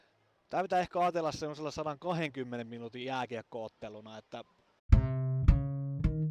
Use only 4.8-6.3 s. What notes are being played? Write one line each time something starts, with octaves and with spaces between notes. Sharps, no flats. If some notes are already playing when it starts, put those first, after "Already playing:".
C3
C#3
D#3